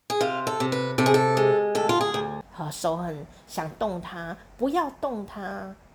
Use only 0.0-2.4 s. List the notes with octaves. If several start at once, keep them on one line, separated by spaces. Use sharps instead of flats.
G#4
C3 F4
A4
C3
B4
C3 A4
G#4
A4
G#3
D2 A4
F4
G#4
D2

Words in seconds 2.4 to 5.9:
呃手很想动它，不要动它。